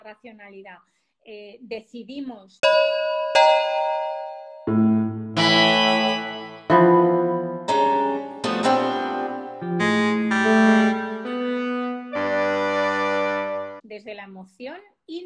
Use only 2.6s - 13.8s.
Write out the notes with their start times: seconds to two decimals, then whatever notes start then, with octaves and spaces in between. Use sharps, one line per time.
2.63 C#5 D#5 B5
3.35 C#5 D#5 G5 A#5
4.67 A2
5.37 A2 E3 B5
6.70 E3 F3 B3
7.68 G3 G#3 C#4 D4 A#5
8.44 F3 G3 A3 B3 F4 F#4
8.63 A#2 G3 B3 C4 D4 G5
9.62 F3 G4
9.80 A2 G#3
10.31 G3
10.44 A3
10.67 G#3
11.25 B3
12.14 G2 B4 D5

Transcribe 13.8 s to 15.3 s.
desde la emoción y